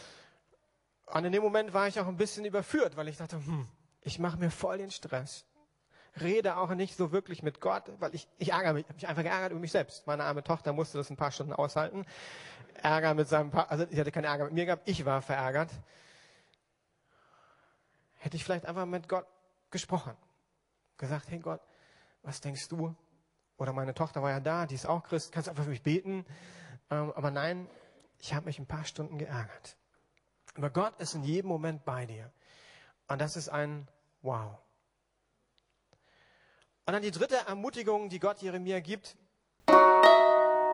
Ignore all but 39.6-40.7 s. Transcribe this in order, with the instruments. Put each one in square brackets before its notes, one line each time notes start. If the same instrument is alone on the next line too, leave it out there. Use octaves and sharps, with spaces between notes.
[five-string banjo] F#3 [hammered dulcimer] D#4 F#4
[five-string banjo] D#5 E5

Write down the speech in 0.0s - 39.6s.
Und in dem Moment war ich auch ein bisschen überführt, weil ich dachte, hm, ich mache mir voll den Stress. Rede auch nicht so wirklich mit Gott, weil ich, ich ärgere mich, mich einfach geärgert über mich selbst. Meine arme Tochter musste das ein paar Stunden aushalten. Ärger mit seinem pa also ich hatte keinen Ärger mit mir gehabt, ich war verärgert. Hätte ich vielleicht einfach mit Gott gesprochen. Gesagt, hey Gott, was denkst du? Oder meine Tochter war ja da, die ist auch Christ, kannst du einfach für mich beten? Ähm, aber nein, ich habe mich ein paar Stunden geärgert. Aber Gott ist in jedem Moment bei dir. Und das ist ein Wow. Und dann die dritte Ermutigung, die Gott Jeremia gibt,